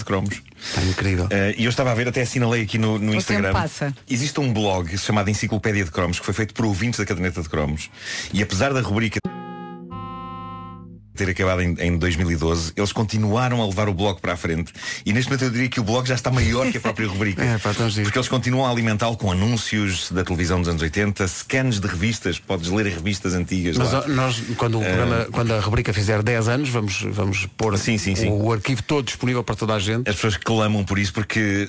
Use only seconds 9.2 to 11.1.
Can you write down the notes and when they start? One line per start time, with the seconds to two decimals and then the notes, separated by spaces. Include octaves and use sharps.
9.25 B2 F3 F#3 B3 G#4
9.91 G#1 G#2 C4